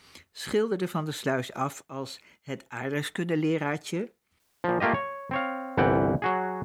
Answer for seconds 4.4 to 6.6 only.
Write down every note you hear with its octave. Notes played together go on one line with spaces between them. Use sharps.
A#2 F3
A3 A#3 F4 G4 D#5
C#5
C4 C#5 F5
G1 C2 E3 F#5 G5
F#3 F#4 G#4